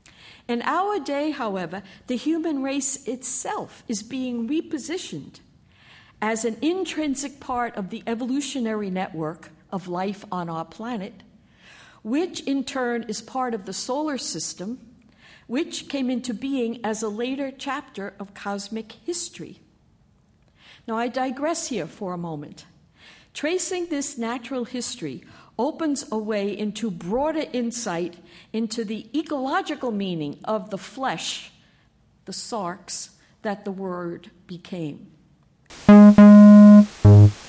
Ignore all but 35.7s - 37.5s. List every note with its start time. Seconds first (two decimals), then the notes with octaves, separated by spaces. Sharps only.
35.89 G#3
36.18 G#3
37.05 G#2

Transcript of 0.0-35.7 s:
In our day, however, the human race itself is being repositioned as an intrinsic part of the evolutionary network of life on our planet, which in turn is part of the solar system, which came into being as a later chapter of cosmic history. Now, I digress here for a moment. Tracing this natural history opens a way into broader insight into the ecological meaning of the flesh, the sarx, that the word became.